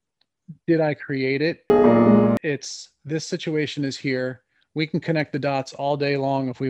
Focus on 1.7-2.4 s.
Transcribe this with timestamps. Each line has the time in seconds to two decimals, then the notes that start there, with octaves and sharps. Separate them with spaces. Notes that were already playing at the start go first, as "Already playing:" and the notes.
Already playing: B1 G#4
1.84 A#2
2.06 G#3